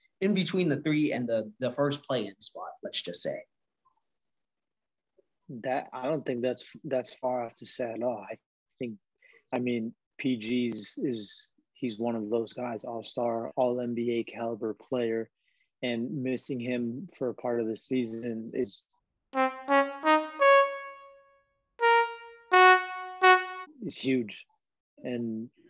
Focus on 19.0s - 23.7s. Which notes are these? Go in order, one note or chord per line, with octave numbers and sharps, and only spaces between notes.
C4
C#4
D#4
C#5
A#4
F#4
F#4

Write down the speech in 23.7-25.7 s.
is huge. And